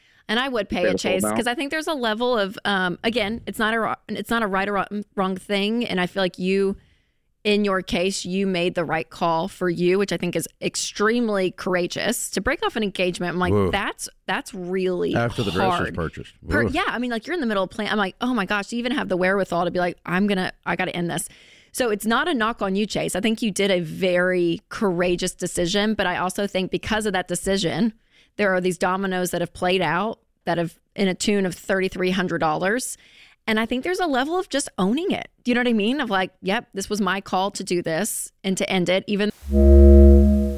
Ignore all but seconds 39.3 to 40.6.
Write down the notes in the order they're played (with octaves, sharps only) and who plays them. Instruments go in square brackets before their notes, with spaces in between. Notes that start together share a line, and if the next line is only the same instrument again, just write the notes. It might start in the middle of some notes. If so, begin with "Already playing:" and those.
[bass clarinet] C#2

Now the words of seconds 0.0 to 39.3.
And I would pay Pay it, Chase, because I think there's a level of, um, again, it's not a it's not a right or wrong- wrong thing, and I feel like you, in your case, you made the right call for you, which I think is extremely courageous to break off an engagement. I'm like, Whoa. that's that's really After the dress purchased. Per- yeah, I mean, like you're in the middle of plan. I'm like, oh my gosh, you even have the wherewithal to be like, I'm gonna, I got to end this. So it's not a knock on you, Chase. I think you did a very courageous decision, but I also think because of that decision, there are these dominoes that have played out that have in a tune of thirty three hundred dollars. And I think there's a level of just owning it. Do you know what I mean? Of like, yep, this was my call to do this and to end it, even